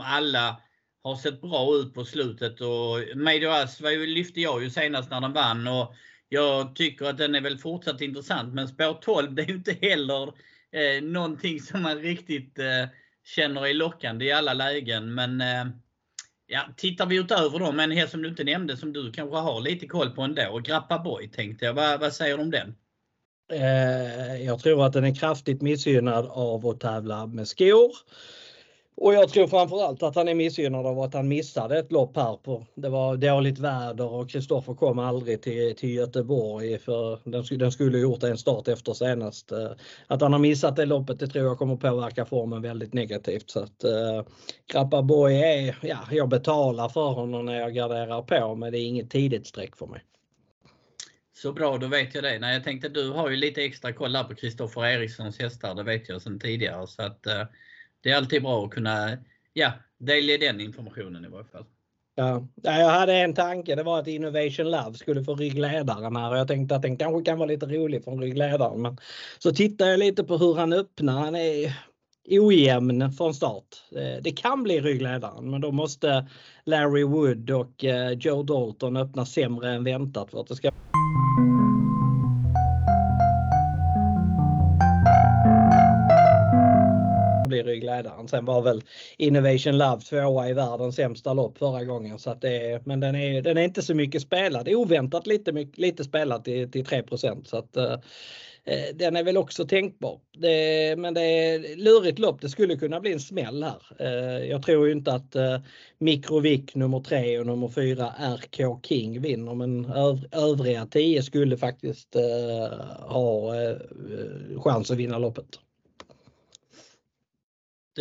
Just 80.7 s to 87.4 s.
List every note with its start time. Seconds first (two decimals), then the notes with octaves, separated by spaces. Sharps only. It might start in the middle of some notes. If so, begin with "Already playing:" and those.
80.94 D#3 C6
81.16 C3
81.37 B3
81.59 G#3
81.80 D#3
82.02 C3
82.24 B2
82.44 E2
82.55 F#5
82.65 E2
82.88 G3 F5
83.10 B2
83.20 F5
83.31 E2
83.52 D3 F#5
83.74 F2
83.96 G#3
84.16 F3
84.38 D3
84.60 F2
84.81 F3 G5
85.03 A#2 F5
85.13 F#5
85.24 A#2
85.45 A3
85.67 F3 F#5
85.77 F5
85.89 A#2
86.10 E3 E5
86.17 F5
86.25 E5
86.32 G#2
86.53 B3
86.74 G3
86.95 E3
87.17 G#2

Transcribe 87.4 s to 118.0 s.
bli ryggledaren. Sen var väl Innovation Love tvåa i världens sämsta lopp förra gången. Så att det är, men den är, den är inte så mycket spelad. Oväntat lite, lite spelad till, till 3 så att eh, den är väl också tänkbar. Det, men det är lurigt lopp. Det skulle kunna bli en smäll här. Eh, jag tror ju inte att eh, Mikrovik nummer 3 och nummer 4 RK King vinner men övriga 10 skulle faktiskt ha chans att vinna loppet. Det,